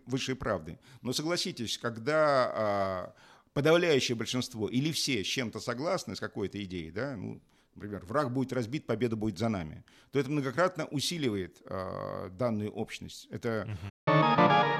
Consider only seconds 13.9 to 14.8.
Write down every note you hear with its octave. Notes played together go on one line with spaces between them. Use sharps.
D3 D#3 A4 C#5
A#3 G#5 D#6
D3 F3 A3 D4 B4
G#4 D5 F5 G#5
A#4